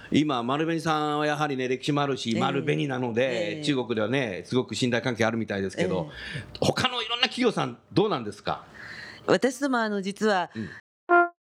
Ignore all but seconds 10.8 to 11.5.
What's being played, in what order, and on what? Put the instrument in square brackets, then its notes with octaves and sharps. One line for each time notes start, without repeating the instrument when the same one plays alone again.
[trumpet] F4